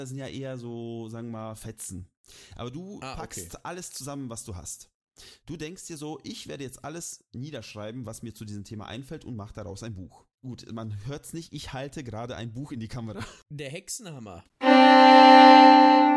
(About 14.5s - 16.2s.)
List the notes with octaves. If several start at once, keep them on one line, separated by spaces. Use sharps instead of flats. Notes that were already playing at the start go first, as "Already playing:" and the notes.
C4 D4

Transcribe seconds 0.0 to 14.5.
das sind ja eher so, sagen wir mal, Fetzen. Aber du ah, packst okay. alles zusammen, was du hast. Du denkst dir so, ich werde jetzt alles niederschreiben, was mir zu diesem Thema einfällt und mache daraus ein Buch. Gut, man hört's nicht, ich halte gerade ein Buch in die Kamera. Der Hexenhammer.